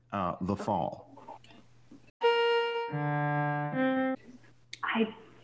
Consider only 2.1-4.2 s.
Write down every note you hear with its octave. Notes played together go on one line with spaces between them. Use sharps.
A#4
D3
C4